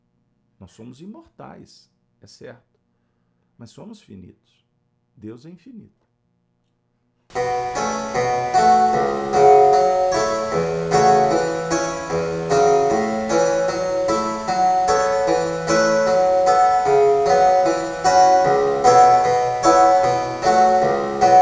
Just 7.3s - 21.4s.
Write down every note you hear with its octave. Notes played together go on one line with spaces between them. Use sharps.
B2
A3 C#4
B2
A3 F#4
C#2
C#3 F#3
F#3
A3 E4 C#5
E2
C#3 A3 F#4 C#5
E3
C#4 E4 C#5
E2
C#3 F#3 C#4
A2
E3 C#4
F#3
A3 E4
F#3
B3 A4 C#5
E3
A3 C#4 E4 B4
F#3
B3 A4
C#3
F#3 B3
E3
C#4 F#4 B4
C#2
B2 B3 A4 C#5
B2
B3 E4 A4 C#5
B2
F#3 A3 F#4
C#2
B2 F#3 B3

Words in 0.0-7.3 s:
Nós somos imortais, é certo, mas somos finitos. Deus é infinito.